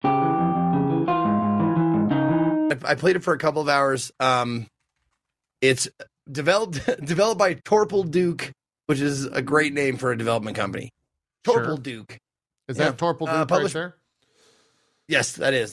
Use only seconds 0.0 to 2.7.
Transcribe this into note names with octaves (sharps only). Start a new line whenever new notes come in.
C#3 G4
E3
F2
F2
C#3
E3
E3 F4
G#2
G#2
E3
E3
G#2
C#3 D#4
E3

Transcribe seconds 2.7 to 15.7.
I, I played it for a couple of hours. Um, it's developed developed by Torpal Duke, which is a great name for a development company. Torpal Sure. Duke. Is Yeah. that Torpal Duke Uh, right there? Yes, that is.